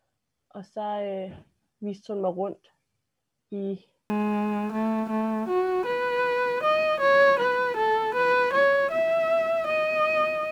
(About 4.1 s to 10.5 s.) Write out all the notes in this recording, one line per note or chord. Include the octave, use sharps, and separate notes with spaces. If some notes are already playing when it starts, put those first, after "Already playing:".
Already playing: G#3
A3
A3
F#4
B4
D#5
C#5
B4
A4
B4
C#5
E5
D#5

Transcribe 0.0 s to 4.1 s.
Og så øh, viste hun mig rundt i